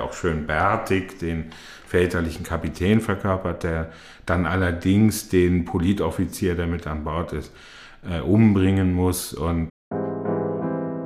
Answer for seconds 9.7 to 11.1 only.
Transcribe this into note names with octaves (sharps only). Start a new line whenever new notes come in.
G#2 E3 G3 C4
G#2 E3 G3 C4
G#2 E3 G3 C4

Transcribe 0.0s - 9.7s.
auch schön bärtig den väterlichen Kapitän verkörpert, der dann allerdings den Politoffizier, der mit an Bord ist, äh, umbringen muss und